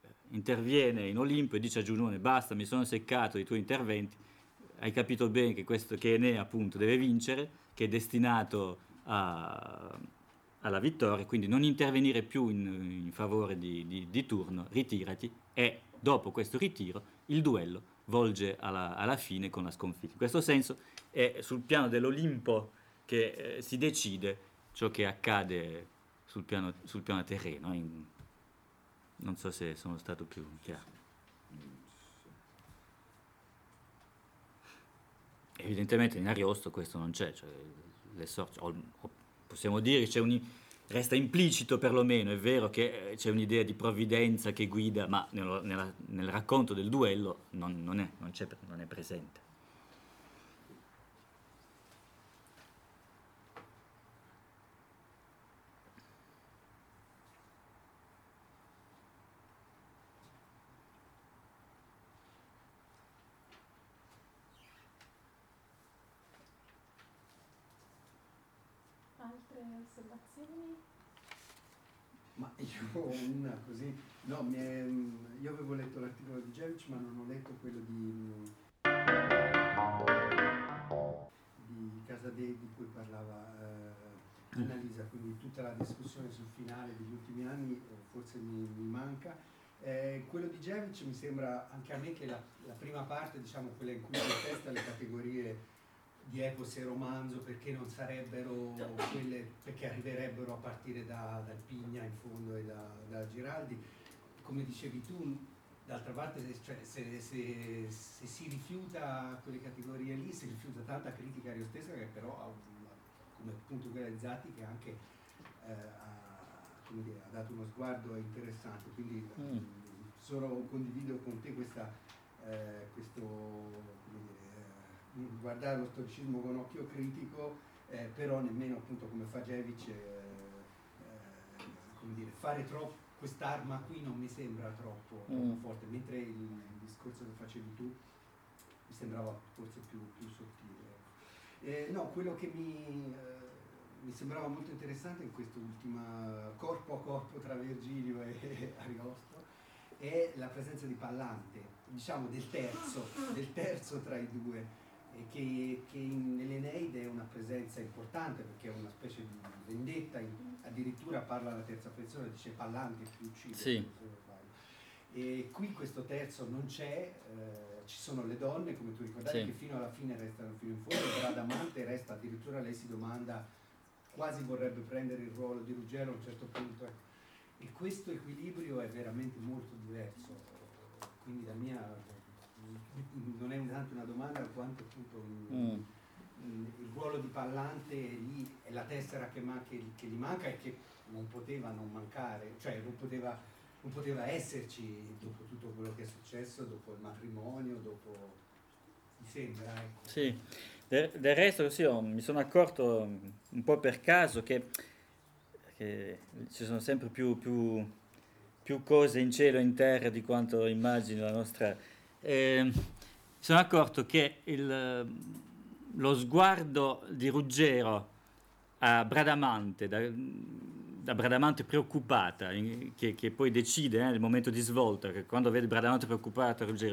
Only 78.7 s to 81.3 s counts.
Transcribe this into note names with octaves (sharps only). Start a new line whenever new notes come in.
D3 D4 F4
D2 B3 D#4
D2 D4 F4
F3 D4 F4
G#2
A#1
A#3 D4
A#1
F4
B3 D#4
D#3
D3
D2